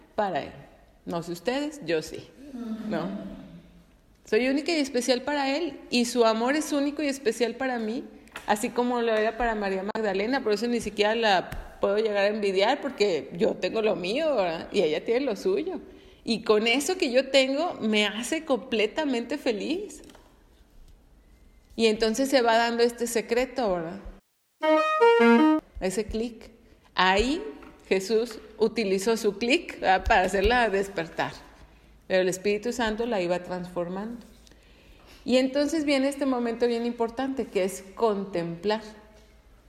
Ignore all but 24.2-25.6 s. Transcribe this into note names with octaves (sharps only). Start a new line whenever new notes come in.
D#4
D#5
A#4
A#3
D#4